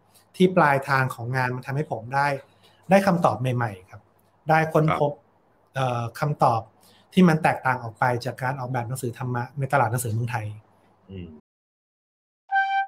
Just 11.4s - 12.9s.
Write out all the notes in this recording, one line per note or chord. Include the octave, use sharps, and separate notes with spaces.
G5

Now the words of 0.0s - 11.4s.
ที่ปลายทางของงานมันทำให้ผมได้ได้คำตอบใหม่ ๆ ครับได้ค้นพบคำตอบที่มันแตกต่างออกไปจากการออกแบบหนังสือธรรมะในตลาดหนังสือเมืองไทย